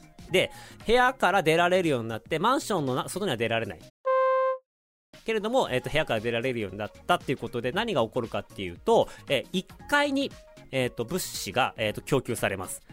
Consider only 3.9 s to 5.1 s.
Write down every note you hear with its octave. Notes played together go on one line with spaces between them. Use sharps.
C5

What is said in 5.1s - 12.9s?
けれども、えっ、ー、と、部屋から出られるようになったっていうことで何が起こるかっていうと、えー、1階に えっ、ー、と、物資が、えっ、と、供給されます。